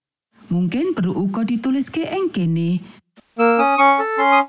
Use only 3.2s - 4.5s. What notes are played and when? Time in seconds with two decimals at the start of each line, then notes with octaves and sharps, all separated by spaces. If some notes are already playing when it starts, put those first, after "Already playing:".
3.38 A#3 E6
3.58 C#4 D#6
3.78 C#4 C#6
3.99 A4
4.18 C#4 C6
4.32 D#6